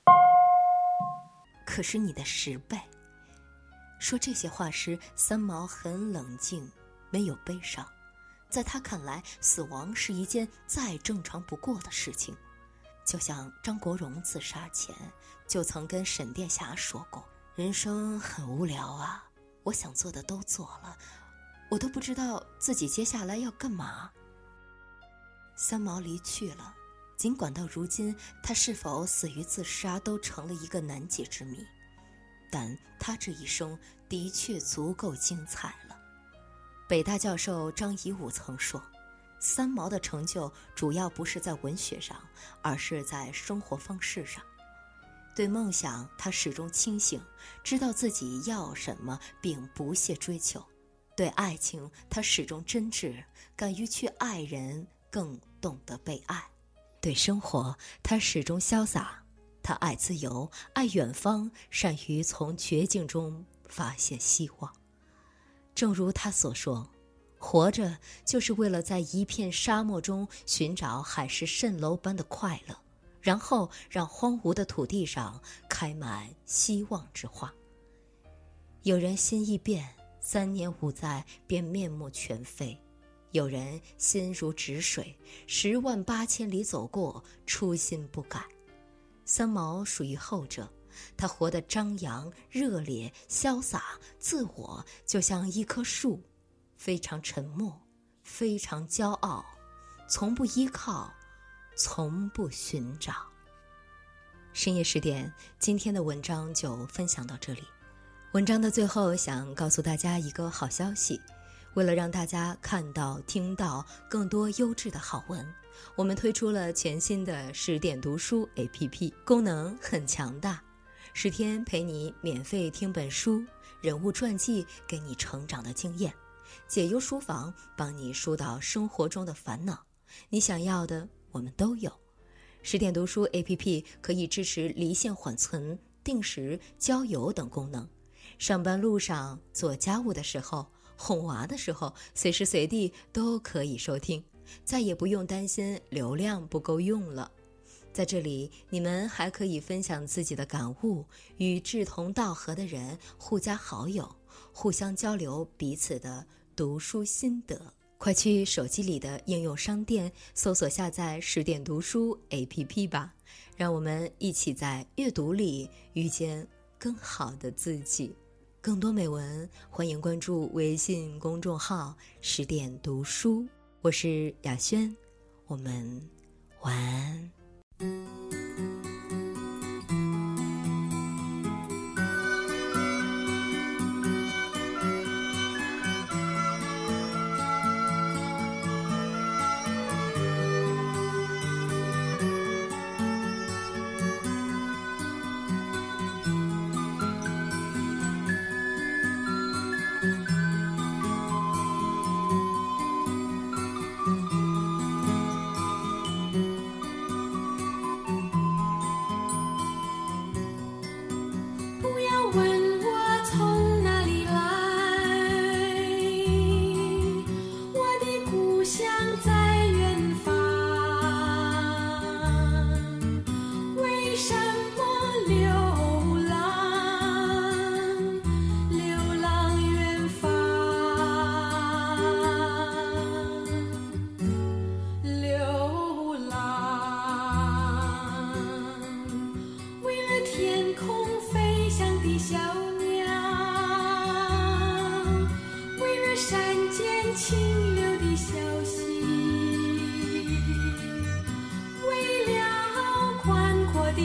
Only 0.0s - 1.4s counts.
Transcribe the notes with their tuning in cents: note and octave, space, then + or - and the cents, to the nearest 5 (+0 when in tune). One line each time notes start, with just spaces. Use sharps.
F5 +45 C6 +25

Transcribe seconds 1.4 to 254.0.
可是你的十倍。说这些话时，三毛很冷静，没有悲伤。在他看来，死亡是一件再正常不过的事情，就像张国荣自杀前就曾跟沈殿霞说过：“人生很无聊啊，我想做的都做了，我都不知道自己接下来要干嘛。”三毛离去了，尽管到如今他是否死于自杀都成了一个难解之谜，但他这一生的确足够精彩了。北大教授张颐武曾说：“三毛的成就主要不是在文学上，而是在生活方式上。对梦想，他始终清醒，知道自己要什么，并不懈追求；对爱情，他始终真挚，敢于去爱人，更懂得被爱；对生活，他始终潇洒，他爱自由，爱远方，善于从绝境中发现希望。”正如他所说，活着就是为了在一片沙漠中寻找海市蜃楼般的快乐，然后让荒芜的土地上开满希望之花。有人心一变，三年五载便面目全非；有人心如止水，十万八千里走过，初心不改。三毛属于后者。他活得张扬、热烈、潇洒、自我，就像一棵树，非常沉默，非常骄傲，从不依靠，从不寻找。深夜十点，今天的文章就分享到这里。文章的最后，想告诉大家一个好消息：为了让大家看到、听到更多优质的好文，我们推出了全新的十点读书 APP，功能很强大。十天陪你免费听本书，人物传记给你成长的经验，解忧书房帮你疏导生活中的烦恼，你想要的我们都有。十点读书 APP 可以支持离线缓存、定时交友等功能，上班路上做家务的时候哄娃的时候随时随地都可以收听再也不用担心流量不够用了。在这里你们还可以分享自己的感悟与志同道合的人互加好友互相交流彼此的读书心得。快去手机里的应用商店搜索下载十点读书 app 吧 让我们一起在阅读里遇见更好的自己。更多美文欢迎关注微信公众号十点读书我是雅轩我们晚安。